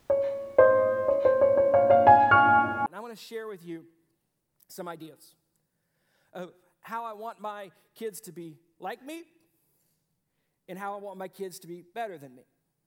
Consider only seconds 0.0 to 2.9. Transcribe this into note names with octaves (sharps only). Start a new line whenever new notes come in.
C#5
C5 D#5
C#5
C5
C#5
C#5
C#5 F5
C#5 F5
F5 G#5
C#6 F6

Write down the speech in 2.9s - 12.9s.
and I want to share with you some ideas of how I want my kids to be like me and how I want my kids to be better than me.